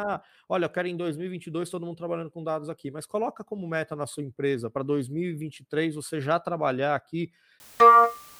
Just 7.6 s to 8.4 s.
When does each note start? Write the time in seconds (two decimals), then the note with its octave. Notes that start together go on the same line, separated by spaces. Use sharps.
7.80 A#3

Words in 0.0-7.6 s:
ah, olha, eu quero em 2022 todo mundo trabalhando com dados aqui. Mas coloca como meta na sua empresa para 2023 você já trabalhar aqui,